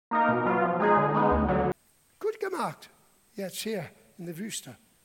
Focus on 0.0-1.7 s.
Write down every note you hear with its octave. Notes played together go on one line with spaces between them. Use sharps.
A#3 D#4 A#4
B2
F#3 B3 F4
F3
G#3 D#4 G#4
D3
G#3 B3 D#4
D2
D3 F#3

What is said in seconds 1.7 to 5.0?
gut gemacht, jetzt hier in der Wüste,